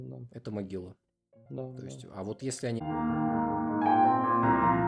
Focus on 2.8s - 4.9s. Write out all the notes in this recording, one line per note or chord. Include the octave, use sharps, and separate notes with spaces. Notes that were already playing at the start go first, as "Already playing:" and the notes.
Already playing: D#2 F5
A#3
D#2
G#2
A#3
G#2
G#5
A#2 G5
C4
A#2
C2 A#5
F3 A#5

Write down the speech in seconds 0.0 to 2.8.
да. Это могила. Да, То да. есть, а вот если они